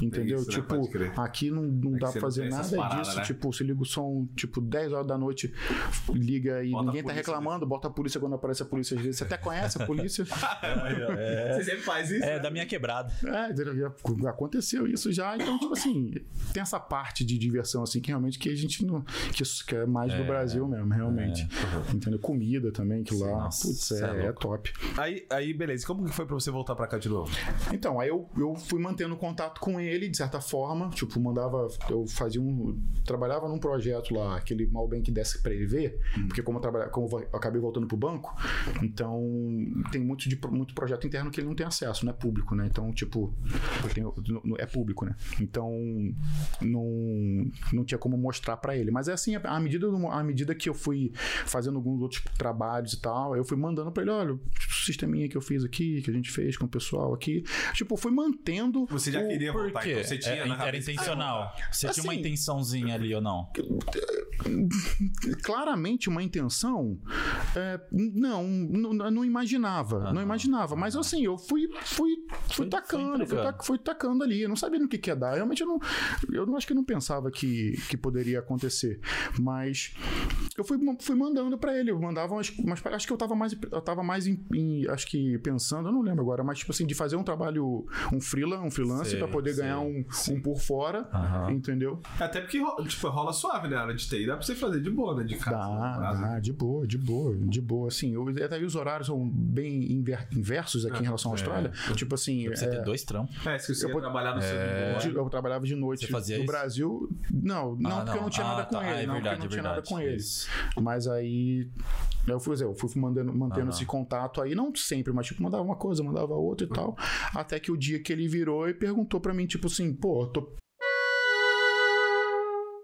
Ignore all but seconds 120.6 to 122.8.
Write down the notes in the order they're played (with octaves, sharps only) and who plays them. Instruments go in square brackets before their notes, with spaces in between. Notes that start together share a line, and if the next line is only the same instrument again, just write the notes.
[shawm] B4 [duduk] C#5
[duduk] G#4